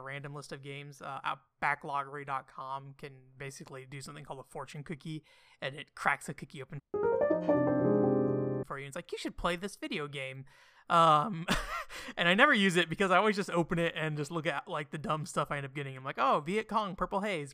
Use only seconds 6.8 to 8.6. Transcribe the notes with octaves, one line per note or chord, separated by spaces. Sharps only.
G#4
A#4
C5
D5
F3 D#4 D#5
D4 D5
C3
C4 C5
C3
G#3 G#4
C3 G4
C3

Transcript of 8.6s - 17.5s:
for you. And it's like you should play this video game, um, and I never use it because I always just open it and just look at like the dumb stuff I end up getting. I'm like, oh, Viet Cong, Purple Haze,